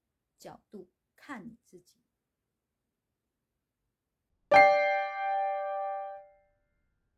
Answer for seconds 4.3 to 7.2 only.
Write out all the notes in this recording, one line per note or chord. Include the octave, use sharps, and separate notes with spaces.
D5 G5 C7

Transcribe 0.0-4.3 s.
角度看你自己，